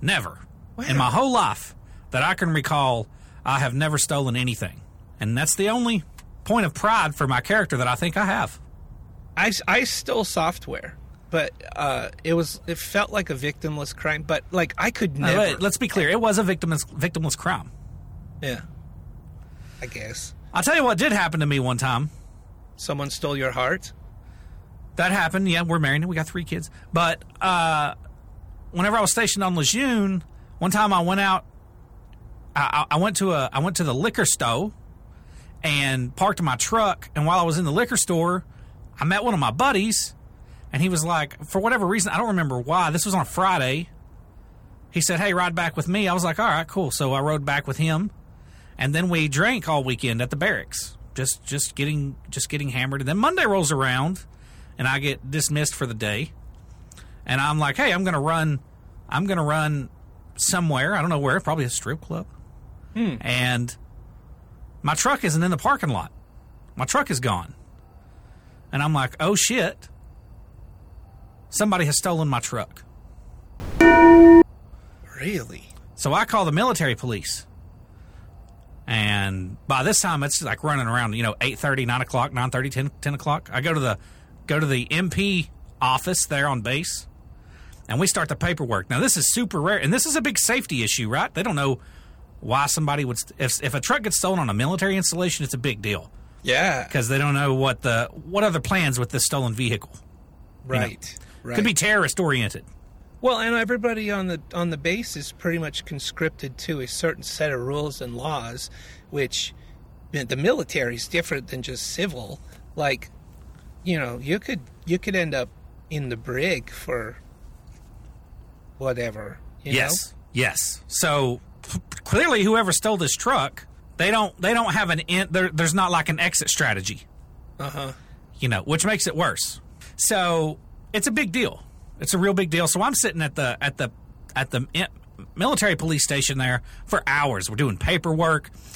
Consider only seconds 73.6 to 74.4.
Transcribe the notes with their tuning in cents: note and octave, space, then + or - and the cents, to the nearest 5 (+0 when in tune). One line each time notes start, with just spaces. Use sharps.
E4 +30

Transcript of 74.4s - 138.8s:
Really? So I call the military police. And by this time, it's like running around, you know, 8.30, 9 o'clock, 9.30, 10, 10 o'clock. I go to the go to the MP office there on base, and we start the paperwork. Now, this is super rare, and this is a big safety issue, right? They don't know why somebody would... St- if, if a truck gets stolen on a military installation, it's a big deal Yeah. because they don't know what the what other plans with this stolen vehicle. Right. Right. Could be terrorist oriented. Well, and everybody on the on the base is pretty much conscripted to a certain set of rules and laws, which the military is different than just civil. Like, you know, you could you could end up in the brig for whatever. You yes, yes. So clearly, whoever stole this truck, they don't they don't have an in, there, there's not like an exit strategy, Uh huh. you know, which makes it worse. So it's a big deal. It's a real big deal. So I'm sitting at the at the at the military police station there for hours. We're doing paperwork.